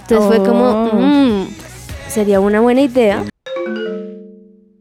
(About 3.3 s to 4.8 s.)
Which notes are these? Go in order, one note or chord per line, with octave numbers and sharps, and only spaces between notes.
C5
F4
A3
A4
G3